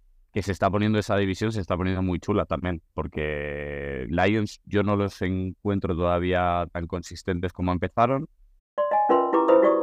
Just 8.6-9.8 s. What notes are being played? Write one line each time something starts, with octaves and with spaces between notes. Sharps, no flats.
D5 C6
D#5 G#5
C#4 F4 A#4 B4 E5 C6
E4 G4 B4 A#5 D6
E4 B4 C5 E5 B5 D#6
E4 F#4 G4 D5 C#6 D#6